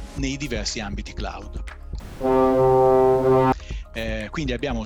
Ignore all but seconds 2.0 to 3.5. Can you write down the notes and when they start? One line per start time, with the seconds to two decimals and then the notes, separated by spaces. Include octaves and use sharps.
2.22 C3
2.54 C3
3.19 C3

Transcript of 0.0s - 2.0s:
nei diversi ambiti cloud.